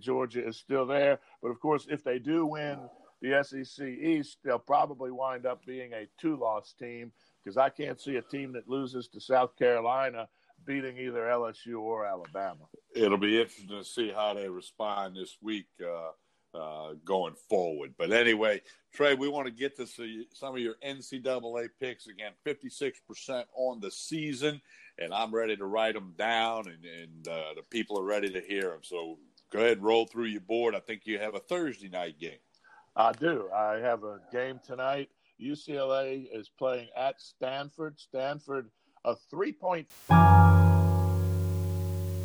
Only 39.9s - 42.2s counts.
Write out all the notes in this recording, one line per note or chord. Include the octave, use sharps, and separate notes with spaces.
F#2 E3 G#5 A#5 D6 F6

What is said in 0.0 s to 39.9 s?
Georgia is still there. But of course, if they do win the SEC East, they'll probably wind up being a two loss team because I can't see a team that loses to South Carolina beating either LSU or Alabama. It'll be interesting to see how they respond this week uh, uh, going forward. But anyway, Trey, we want to get to see some of your NCAA picks again. Fifty-six percent on the season, and I'm ready to write them down, and, and uh, the people are ready to hear them. So go ahead, and roll through your board. I think you have a Thursday night game. I do. I have a game tonight. UCLA is playing at Stanford. Stanford a three point